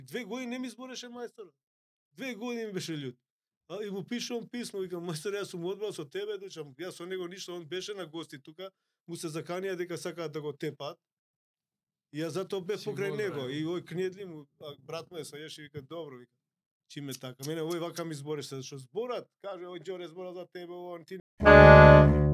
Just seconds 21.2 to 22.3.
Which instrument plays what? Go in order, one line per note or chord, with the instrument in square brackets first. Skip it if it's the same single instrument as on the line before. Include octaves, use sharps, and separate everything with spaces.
[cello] D2 [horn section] G#3 D4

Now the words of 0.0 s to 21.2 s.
две години не ми збореше мајсторот. Две години ми беше лют. А и му пишувам писмо, викам, мајстор, јас сум одбрал со тебе, дучам, јас со него ништо, он беше на гости тука, му се заканија дека сакаат да го тепат. И јас затоа бев покрај него. И ој кнедли му, а, брат му е сојеше и вика, добро, вика. Чиме така? Мене овој вака ми збореше, што зборат, каже, ој Џоре збора за тебе, он ти